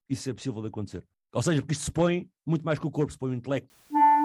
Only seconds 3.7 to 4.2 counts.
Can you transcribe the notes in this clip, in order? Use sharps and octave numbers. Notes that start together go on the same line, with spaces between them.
D4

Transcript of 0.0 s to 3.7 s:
isso é possível de acontecer? Ou seja, porque isto se põe muito mais que o corpo, se põe o intelecto,